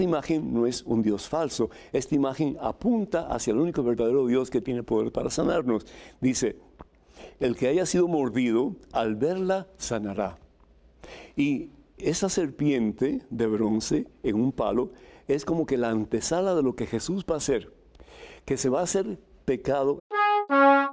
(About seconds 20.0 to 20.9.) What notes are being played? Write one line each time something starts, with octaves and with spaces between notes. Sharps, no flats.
G#4
C#4